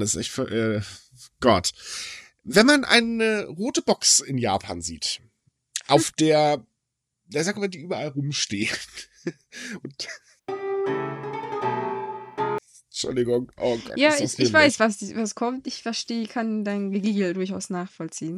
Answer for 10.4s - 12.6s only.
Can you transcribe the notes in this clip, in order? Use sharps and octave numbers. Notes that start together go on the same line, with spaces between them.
G4
C#3 E3 A3
G#4
A4
A#4
G#4
B2 F#3 A3 G4
C3 F3 G#3 G#4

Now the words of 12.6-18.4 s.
Entschuldigung, oh Gott. Ja, ich, ich weiß, was, was kommt. Ich verstehe, kann dein Gegigel durchaus nachvollziehen.